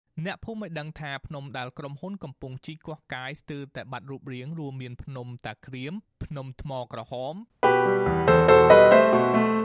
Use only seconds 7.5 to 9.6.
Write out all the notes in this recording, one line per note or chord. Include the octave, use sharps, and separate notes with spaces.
B2 G4 B4
G3
E2
E2 A4 C5
B2 A4 C5
G3 B4 D#5
A3 C5 E5
B2
A3